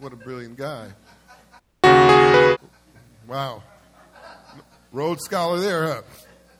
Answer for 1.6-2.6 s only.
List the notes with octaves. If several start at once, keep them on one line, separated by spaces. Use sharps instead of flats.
D#2 C#3 F#4
G#4
B4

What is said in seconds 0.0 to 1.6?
What a brilliant guy.